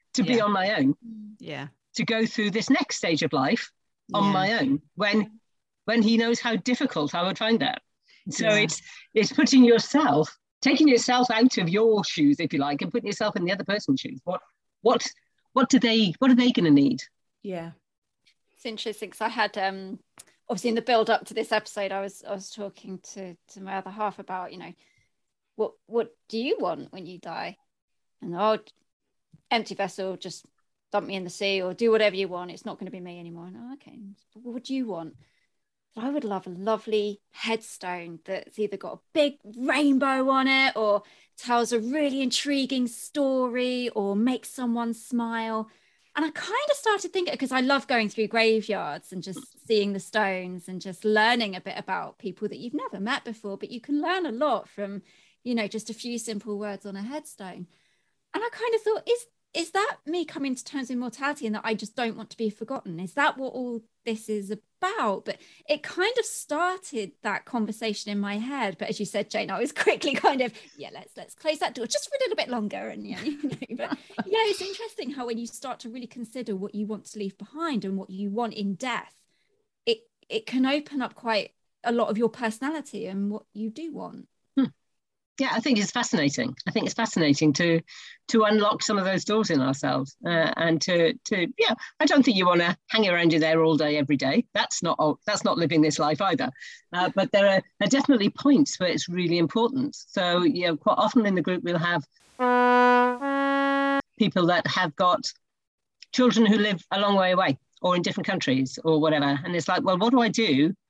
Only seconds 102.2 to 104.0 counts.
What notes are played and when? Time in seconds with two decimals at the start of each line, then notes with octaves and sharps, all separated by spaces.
102.41 B3
103.22 C#4